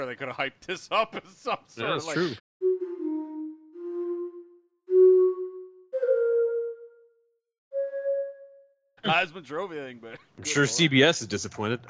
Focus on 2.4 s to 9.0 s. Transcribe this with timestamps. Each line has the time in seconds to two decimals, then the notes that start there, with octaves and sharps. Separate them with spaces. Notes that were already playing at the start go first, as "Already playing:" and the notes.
2.61 F#4
2.80 F4
2.99 D#4
3.74 F4
4.89 F#4
5.93 C5
6.03 A#4
7.73 C#5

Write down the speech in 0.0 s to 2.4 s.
They could have hyped this up as some sort that's of like true.